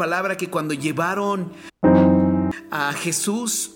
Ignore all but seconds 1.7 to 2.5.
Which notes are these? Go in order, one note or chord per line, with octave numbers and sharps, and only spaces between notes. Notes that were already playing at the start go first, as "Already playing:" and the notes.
F#2 E3 C4 D#4